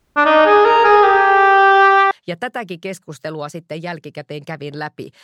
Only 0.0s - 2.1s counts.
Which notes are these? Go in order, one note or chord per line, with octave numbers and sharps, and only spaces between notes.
D4
D#4
G#4
A#4
G#4
G4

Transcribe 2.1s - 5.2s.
Ja tätäkin keskustelua sitten jälkikäteen kävin läpi.